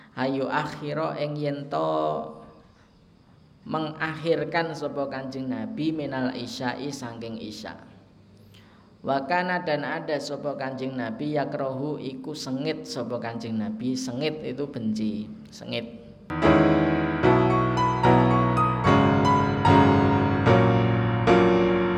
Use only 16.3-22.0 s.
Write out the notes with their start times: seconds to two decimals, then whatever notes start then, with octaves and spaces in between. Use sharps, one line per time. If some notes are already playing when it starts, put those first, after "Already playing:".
Already playing: E2 D#3
16.42 E2 D#3 G#3 C#4 E4
17.23 B1 B2 F#3 B3 E4
17.50 C#6
17.77 B5
18.03 B1 B2 F#3 B3 E4 A#5
18.31 C#6
18.57 D#6
18.84 G#1 F#2 C#3 G#3 C#6
19.25 B5
19.65 G#1 F#2 C#3 G#3 A#5
20.46 A#1 A#2 F#3 A#3 C#4
21.27 A#1 A#2 F#3 A#3 C#4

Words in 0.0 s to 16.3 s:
Ayo akhiro eng yento mengakhirkan sapa Kanjeng Nabi minal isya'i saking isya. Wakana dan ada sapa Kanjeng Nabi yakrohu iku sengit sapa Kanjeng Nabi, sengit itu benci, sengit.